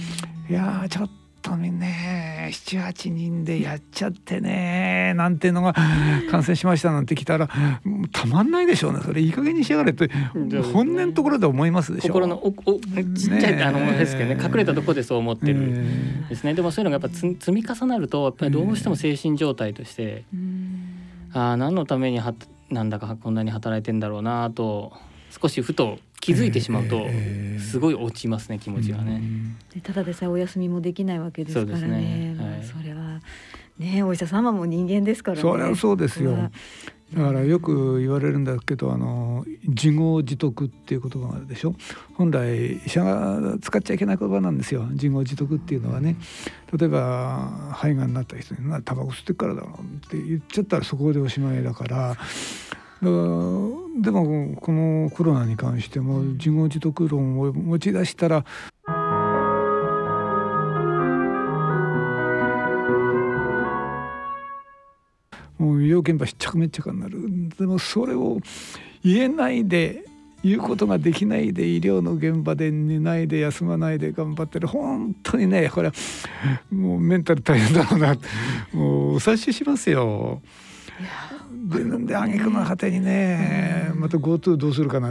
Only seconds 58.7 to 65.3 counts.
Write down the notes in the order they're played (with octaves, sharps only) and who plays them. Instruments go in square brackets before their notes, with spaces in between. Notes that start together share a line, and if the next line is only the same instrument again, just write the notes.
[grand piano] E3 [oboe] G#4
[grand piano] G#2
C#4
G#3
E3
G#2
G3
D#3
F4
[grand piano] C4 [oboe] G4
[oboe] G4
[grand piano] G3
[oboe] G#4
[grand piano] D#3
[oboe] G#4
[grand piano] F#3 [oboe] B4
[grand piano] B2
D#4
B3
F#3
B2
[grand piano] B2 [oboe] C5
[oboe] B4
[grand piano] C#2
[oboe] B4
[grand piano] B3
[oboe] C#5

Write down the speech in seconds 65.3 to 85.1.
もう医療現場しっちゃくめっちゃくになる。でもそれを言えないで言うことができないで医療の現場で寝ないで休まないで頑張ってる。本当にねこれもうメンタル大変だろうな。もうお察ししますよ。でなんで挙句の果てにねまた GoTo どうするかな。